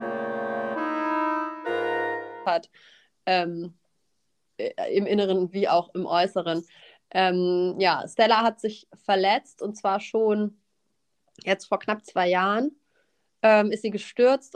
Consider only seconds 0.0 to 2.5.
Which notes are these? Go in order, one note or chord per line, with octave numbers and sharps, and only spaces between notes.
A#2 C#3 A3 A#3 F4 G5
D#4 E4
G#2 F4 A#4 B4 A#5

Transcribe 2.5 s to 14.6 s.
hat. Ähm, äh, Im Inneren wie auch im Äußeren. Ähm, ja, Stella hat sich verletzt und zwar schon jetzt vor knapp zwei Jahren ähm, ist sie gestürzt